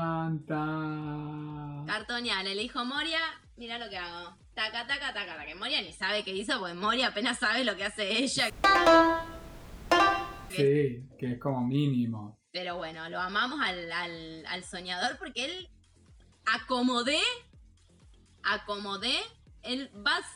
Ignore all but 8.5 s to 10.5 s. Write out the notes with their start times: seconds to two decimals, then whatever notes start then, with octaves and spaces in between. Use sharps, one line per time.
8.64 G4
8.75 F4
8.86 E4
9.91 F4
10.00 G4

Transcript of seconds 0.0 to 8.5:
encanta. Cartoña, le dijo Moria, mira lo que hago. Taca, taca, taca, taca. Que Moria ni sabe qué hizo, porque Moria apenas sabe lo que hace ella.